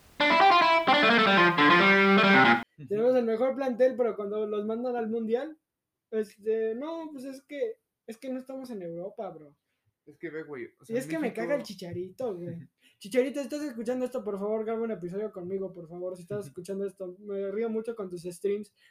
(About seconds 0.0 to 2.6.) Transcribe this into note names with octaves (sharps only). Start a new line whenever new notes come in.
D4
E4
G4
F4
E4
C4
D4
A3
A#3
A3
G3
F3
D3
F3
G3
A3
G3
C3
A#2